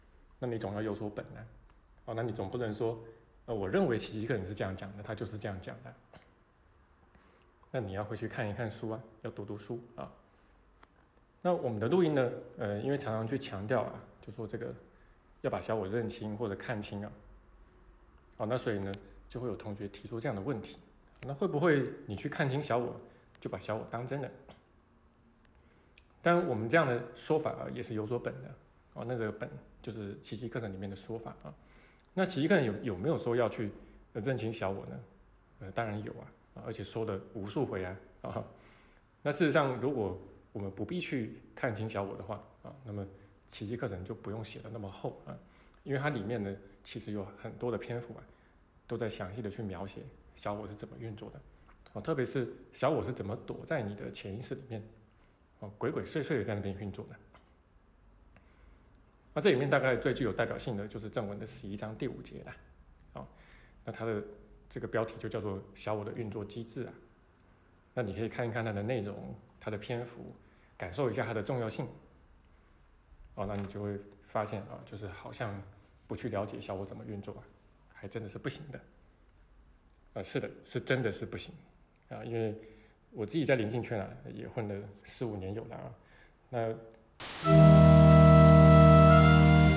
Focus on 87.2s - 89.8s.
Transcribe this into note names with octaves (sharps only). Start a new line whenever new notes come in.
D#2 D#3 G3 E5
F5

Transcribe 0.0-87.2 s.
那你总要有所本呢，哦，那你总不能说，呃，我认为奇迹课程是这样讲的，他就是这样讲的，那你要回去看一看书啊，要读读书啊。那我们的录音呢，呃，因为常常去强调啊，就说这个要把小我认清或者看清啊，哦，那所以呢，就会有同学提出这样的问题，那会不会你去看清小我，就把小我当真了？但我们这样的说法啊，也是有所本的哦。那这个本就是奇迹课程里面的说法啊。那奇迹课程有有没有说要去认清小我呢？呃，当然有啊，而且说了无数回啊啊。那事实上，如果我们不必去看清小我的话啊，那么奇迹课程就不用写的那么厚啊，因为它里面呢，其实有很多的篇幅啊，都在详细的去描写小我是怎么运作的啊，特别是小我是怎么躲在你的潜意识里面。哦，鬼鬼祟祟的在那边运作的。那这里面大概最具有代表性的就是正文的十一章第五节了。哦，那它的这个标题就叫做“小我的运作机制”啊。那你可以看一看它的内容、它的篇幅，感受一下它的重要性。哦，那你就会发现啊，就是好像不去了解小我怎么运作啊，还真的是不行的。啊，是的，是真的是不行啊，因为。我自己在灵性圈啊，也混了四五年有了啊。那